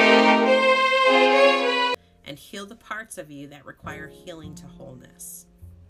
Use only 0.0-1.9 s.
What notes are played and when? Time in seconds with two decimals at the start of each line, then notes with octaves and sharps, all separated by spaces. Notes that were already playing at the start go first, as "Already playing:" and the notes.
Already playing: A3 C4 D#4 G4 A#4
0.46 C5
1.05 C4 F4 G#4
1.34 C#5
1.64 B4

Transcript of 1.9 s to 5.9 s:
and heal the parts of you that require healing to wholeness.